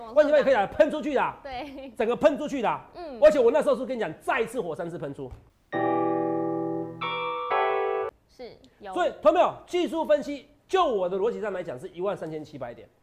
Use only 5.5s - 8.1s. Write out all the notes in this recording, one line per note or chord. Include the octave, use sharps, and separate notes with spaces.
B2 E3 G4 D5 A#6
B4 A#5 C#6 D6 E6
G4 A4 B4 C#5 E5 F#5